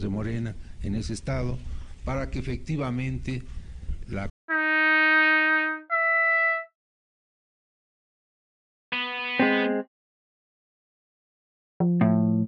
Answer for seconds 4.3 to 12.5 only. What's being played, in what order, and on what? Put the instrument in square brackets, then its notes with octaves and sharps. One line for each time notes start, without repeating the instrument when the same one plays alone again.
[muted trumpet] D#4
E5
[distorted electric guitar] B3
[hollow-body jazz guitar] G#3 C4
[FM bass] F3
[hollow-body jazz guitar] A2